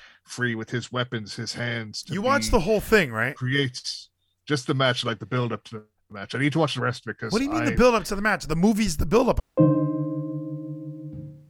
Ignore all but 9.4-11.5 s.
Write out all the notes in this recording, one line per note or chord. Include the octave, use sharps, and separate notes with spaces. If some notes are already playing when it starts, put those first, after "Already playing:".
D3 D#4 C5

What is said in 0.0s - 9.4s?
free with his weapons, his hands. To you watch the whole thing, right? creates just the match, like the build up to the match. I need to watch the rest of it because What do you mean I, the build up to the match? The movie's the build up.